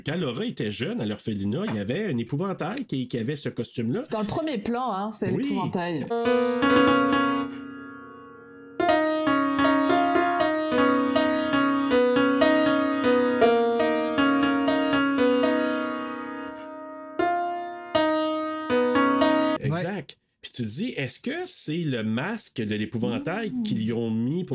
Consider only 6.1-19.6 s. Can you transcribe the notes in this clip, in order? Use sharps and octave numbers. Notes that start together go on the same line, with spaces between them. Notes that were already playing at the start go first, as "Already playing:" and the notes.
Already playing: A#3
B3
C#4
B3
C#4
C#4
C#4
F4
D#4
C#4
C#4
D#4
F4
F4
D#4
B3
C#4
D#4
C#4
B3
C#4
D#4
C#4
B3
A#3
D#4
C#4
C#4
D#4
C#4
B3
D#4
F4
D#4
B3
C#4
D#4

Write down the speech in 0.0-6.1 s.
Quand Laura était jeune à l'orphelinat, il y avait un épouvantail qui, qui avait ce costume-là. C'est dans le premier plan, hein, c'est Oui, l'épouvantail.